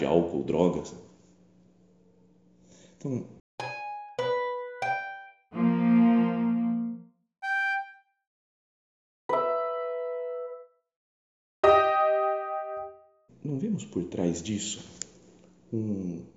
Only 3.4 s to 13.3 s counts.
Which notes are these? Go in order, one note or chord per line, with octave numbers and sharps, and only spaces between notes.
G#5
B4
G5
F3 A#3
G5
B4 E5
G4 D#5